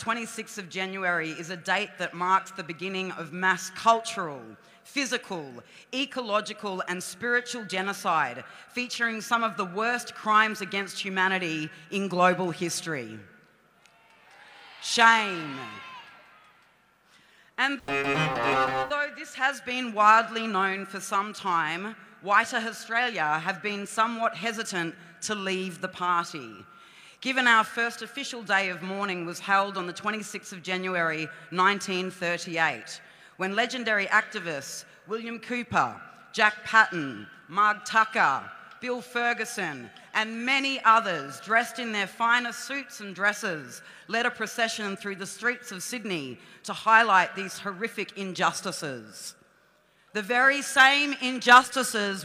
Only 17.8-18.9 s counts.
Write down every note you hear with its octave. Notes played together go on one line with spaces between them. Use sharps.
C#3
C#3
C3 D#3
C3
A#2
C#3
C3
C3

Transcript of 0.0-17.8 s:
26th of January is a date that marks the beginning of mass cultural, physical, ecological, and spiritual genocide, featuring some of the worst crimes against humanity in global history. Shame. And